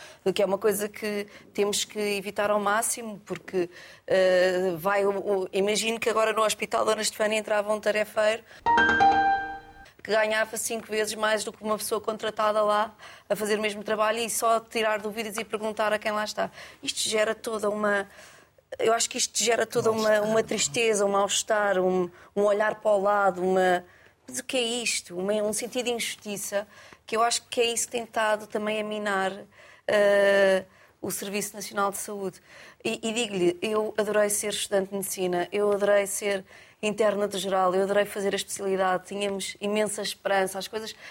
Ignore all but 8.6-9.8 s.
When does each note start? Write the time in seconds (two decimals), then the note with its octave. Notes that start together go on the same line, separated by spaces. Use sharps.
8.66 A#5
8.78 G6
8.89 G6
9.00 G5
9.12 G5